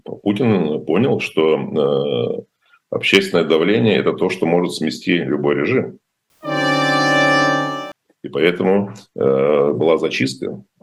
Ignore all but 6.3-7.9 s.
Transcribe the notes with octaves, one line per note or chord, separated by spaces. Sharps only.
D3 F#3 C4 C#4 D#4 D5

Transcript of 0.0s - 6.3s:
Путин понял, что э, общественное давление– это то, что может смести любой режим.